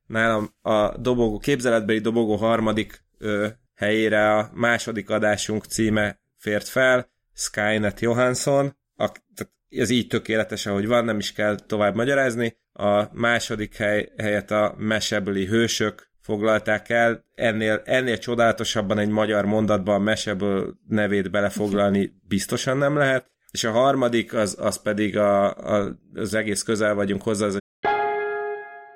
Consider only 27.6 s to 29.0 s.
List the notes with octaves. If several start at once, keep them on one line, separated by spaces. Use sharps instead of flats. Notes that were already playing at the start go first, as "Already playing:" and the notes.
G#4 F5 G#5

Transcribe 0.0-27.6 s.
Nálam a dobogó, képzeletbeli dobogó harmadik ö, helyére a második adásunk címe fért fel, Skynet Johansson, a, tehát ez így tökéletes, ahogy van, nem is kell tovább magyarázni. A második hely, helyet a mesebeli hősök foglalták el. Ennél, ennél csodálatosabban egy magyar mondatban meseből nevét belefoglalni biztosan nem lehet. És a harmadik, az, az pedig a, a, az egész közel vagyunk hozzá, az a